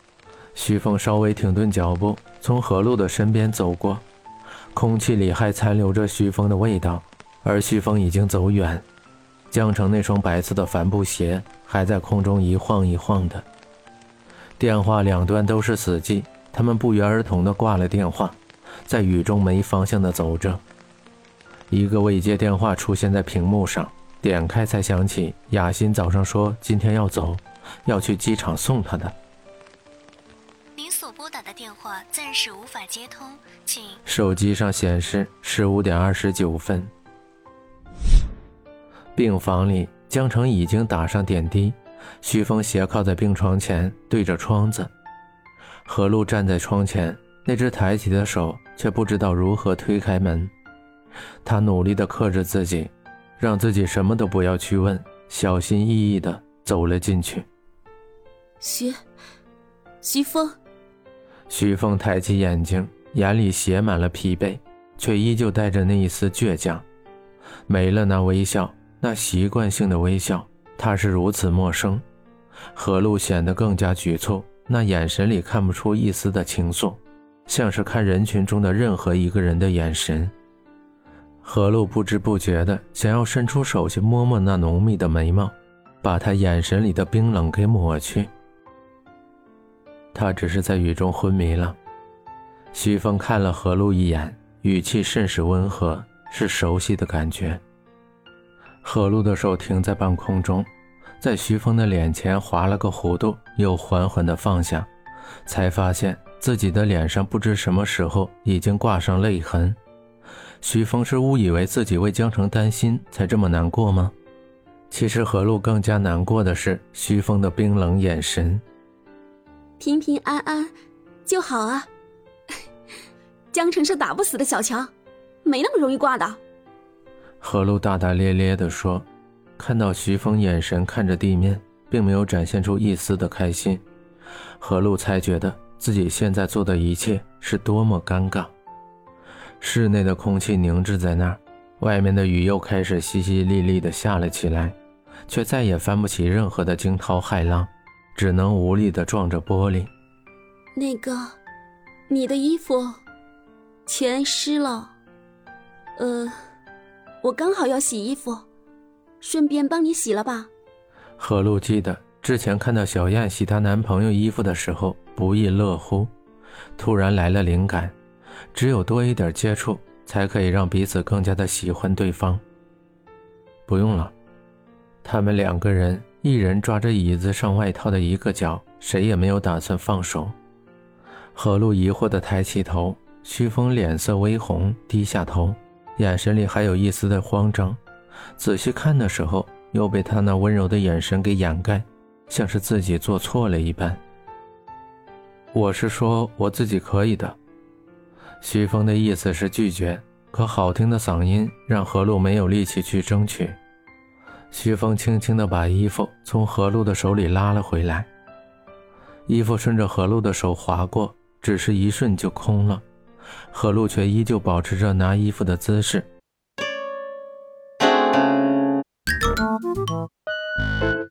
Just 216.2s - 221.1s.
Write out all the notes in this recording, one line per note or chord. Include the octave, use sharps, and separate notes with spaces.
C#5 D5
A3 C4 D4 F#4 G#4
C#3
D#2 G6 G#6 A#6
D1 C#4 A#4 D6 E6 A6
F#3 A3 A#3 F6 F#6
F4
A2 G4
E3 C#6
D#5 F#6
G#1
E4 A4 C5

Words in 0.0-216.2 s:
徐峰稍微停顿脚步。从何露的身边走过，空气里还残留着徐峰的味道，而徐峰已经走远。江城那双白色的帆布鞋还在空中一晃一晃的。电话两端都是死寂，他们不约而同地挂了电话，在雨中没方向地走着。一个未接电话出现在屏幕上，点开才想起雅欣早上说今天要走，要去机场送她的。您所拨打的电话暂时无法接通，请。手机上显示十五点二十九分。病房里，江城已经打上点滴，徐峰斜靠在病床前，对着窗子。何璐站在窗前，那只抬起的手却不知道如何推开门。他努力地克制自己，让自己什么都不要去问，小心翼翼地走了进去。徐，徐峰。徐峰抬起眼睛，眼里写满了疲惫，却依旧带着那一丝倔强。没了那微笑，那习惯性的微笑，他是如此陌生。何璐显得更加局促，那眼神里看不出一丝的情愫，像是看人群中的任何一个人的眼神。何璐不知不觉的想要伸出手去摸摸那浓密的眉毛，把他眼神里的冰冷给抹去。他只是在雨中昏迷了。徐峰看了何璐一眼，语气甚是温和，是熟悉的感觉。何璐的手停在半空中，在徐峰的脸前划了个弧度，又缓缓地放下，才发现自己的脸上不知什么时候已经挂上泪痕。徐峰是误以为自己为江城担心，才这么难过吗？其实何璐更加难过的是徐峰的冰冷眼神。平平安安就好啊！江城是打不死的小强，没那么容易挂的。何璐大大咧咧地说，看到徐峰眼神看着地面，并没有展现出一丝的开心。何璐才觉得自己现在做的一切是多么尴尬。室内的空气凝滞在那儿，外面的雨又开始淅淅沥沥地下了起来，却再也翻不起任何的惊涛骇浪。只能无力的撞着玻璃。那个，你的衣服全湿了。呃，我刚好要洗衣服，顺便帮你洗了吧。何露记得之前看到小燕洗她男朋友衣服的时候不亦乐乎，突然来了灵感，只有多一点接触，才可以让彼此更加的喜欢对方。不用了，他们两个人。一人抓着椅子上外套的一个角，谁也没有打算放手。何露疑惑地抬起头，徐峰脸色微红，低下头，眼神里还有一丝的慌张，仔细看的时候，又被他那温柔的眼神给掩盖，像是自己做错了一般。我是说我自己可以的。徐峰的意思是拒绝，可好听的嗓音让何露没有力气去争取。徐峰轻轻地把衣服从何露的手里拉了回来，衣服顺着何露的手划过，只是一瞬就空了。何露却依旧保持着拿衣服的姿势，